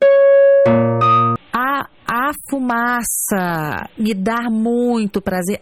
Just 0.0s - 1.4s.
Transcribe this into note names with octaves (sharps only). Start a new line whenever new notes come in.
C#5
A#2
D#6